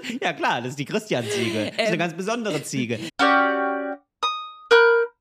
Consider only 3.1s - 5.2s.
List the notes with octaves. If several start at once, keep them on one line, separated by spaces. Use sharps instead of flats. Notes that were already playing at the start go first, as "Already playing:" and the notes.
C#4 F#4 G4 D5
D#6
A#4 B5 F#6 G6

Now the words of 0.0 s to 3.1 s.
ja klar, das ist die Christian-Ziege. Das ist eine Ähm. ganz besondere Ziege.